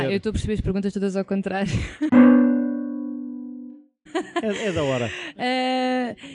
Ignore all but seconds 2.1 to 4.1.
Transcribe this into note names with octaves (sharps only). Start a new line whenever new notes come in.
B3 D4 C5 C#5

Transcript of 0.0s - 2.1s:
Ah, eu estou a perceber as perguntas todas ao contrário.